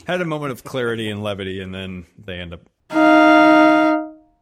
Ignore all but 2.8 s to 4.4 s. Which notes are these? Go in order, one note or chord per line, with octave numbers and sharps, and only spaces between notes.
D#4 F5